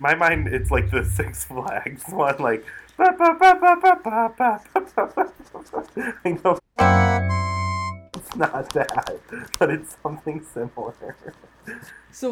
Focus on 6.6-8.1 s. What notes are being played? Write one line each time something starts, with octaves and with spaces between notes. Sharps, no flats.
F#2 G3 A#3 C4 E4 F#5 B5 C#7
C6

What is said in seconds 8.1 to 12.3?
it's not that, but it's something similar. So